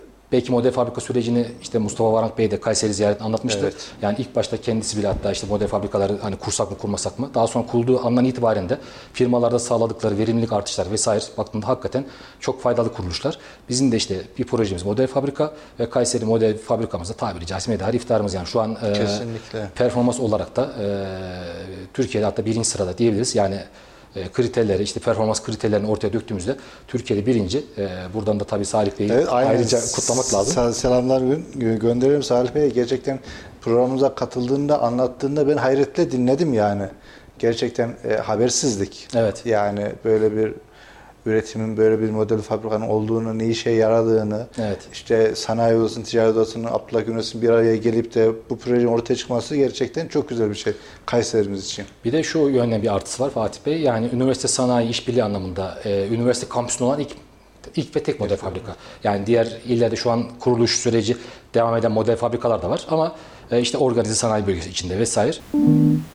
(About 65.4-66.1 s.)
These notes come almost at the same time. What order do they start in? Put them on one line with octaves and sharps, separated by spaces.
D4 A3 B3 D#3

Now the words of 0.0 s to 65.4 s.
belki model fabrika sürecini işte Mustafa Varank Bey de Kayseri ziyaretinde anlatmıştı. Evet. Yani ilk başta kendisi bile hatta işte model fabrikaları hani kursak mı kurmasak mı? Daha sonra kurulduğu andan itibaren de firmalarda sağladıkları verimlilik artışlar vesaire baktığında hakikaten çok faydalı kuruluşlar. Bizim de işte bir projemiz model fabrika ve Kayseri model fabrikamızda tabiri caizse medar iftarımız yani şu an e, Kesinlikle. performans olarak da e, Türkiye'de hatta birinci sırada diyebiliriz. Yani e, kriterleri işte performans kriterlerini ortaya döktüğümüzde Türkiye'de birinci. E, buradan da tabii Salih Bey'i Evet, aynen. ayrıca kutlamak lazım. Sel- Selamlar gö- gö- gönderiyorum Salih Bey. Gerçekten programımıza katıldığında, anlattığında ben hayretle dinledim yani. gerçekten e, habersizlik. Evet. Yani böyle bir üretimin böyle bir model fabrikanın olduğunu, ne işe yaradığını, Evet. işte sanayi odasının, ticaret odasının, Abdullah Gül bir araya gelip de bu projenin ortaya çıkması gerçekten çok güzel bir şey Kayserimiz için. Bir de şu yönde bir artısı var Fatih Bey. Yani üniversite sanayi işbirliği anlamında e, üniversite kampüsünde olan ilk ilk ve tek model fabrika. Yani diğer illerde şu an kuruluş süreci devam eden model fabrikalar da var ama e, işte organize sanayi bölgesi içinde vesaire.